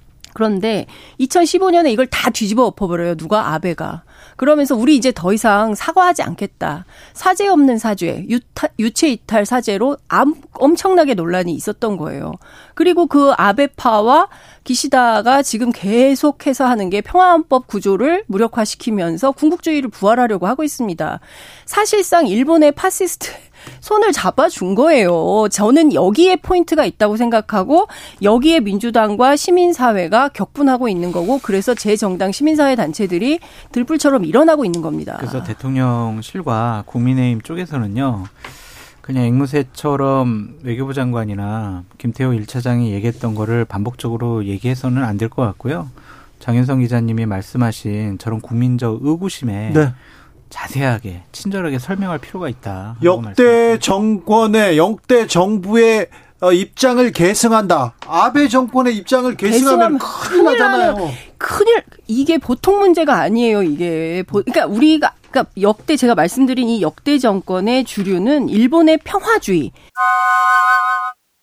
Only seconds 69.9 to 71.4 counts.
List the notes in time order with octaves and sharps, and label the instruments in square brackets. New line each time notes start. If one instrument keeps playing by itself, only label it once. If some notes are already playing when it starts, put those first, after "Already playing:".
[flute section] F#5 C6 D#6 F#6